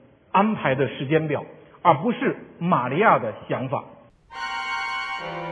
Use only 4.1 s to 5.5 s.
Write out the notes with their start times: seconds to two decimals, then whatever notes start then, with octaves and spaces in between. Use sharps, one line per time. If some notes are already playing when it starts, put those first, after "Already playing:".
4.33 G5 A#5 C6 C#6 F6 F#6
5.20 E3 F3 G3 F4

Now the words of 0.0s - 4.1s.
安排的时间表。而不是玛利亚的想法，